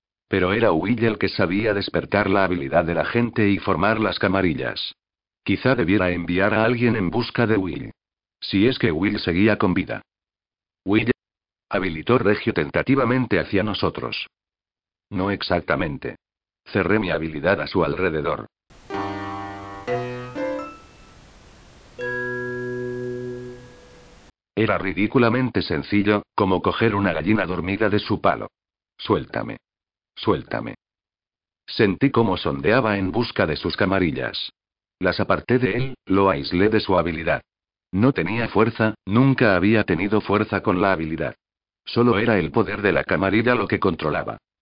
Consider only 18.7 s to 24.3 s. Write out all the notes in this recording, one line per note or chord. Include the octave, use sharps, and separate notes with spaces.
G2 D#4 G4
B2 B4 F5
D4 E4 C5
E6
B2 B4 G#6